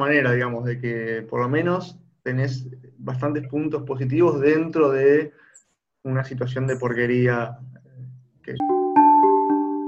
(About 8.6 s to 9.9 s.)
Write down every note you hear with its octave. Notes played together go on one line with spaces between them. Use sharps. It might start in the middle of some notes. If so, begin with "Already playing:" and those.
Already playing: D4 G5
F#4
D4 A5
G4
D4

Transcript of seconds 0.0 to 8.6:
manera, digamos, de que por lo menos tenés bastantes puntos positivos dentro de una situación de porquería que,